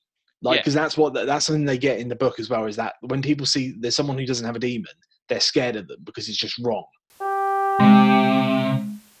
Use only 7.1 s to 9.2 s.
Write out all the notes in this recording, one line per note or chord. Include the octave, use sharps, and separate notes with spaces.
G4
C3 G#3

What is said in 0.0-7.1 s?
like Yeah. because that's what that's something they get in the book as well is that when people see there's someone who doesn't have a daemon they're scared of them because it's just wrong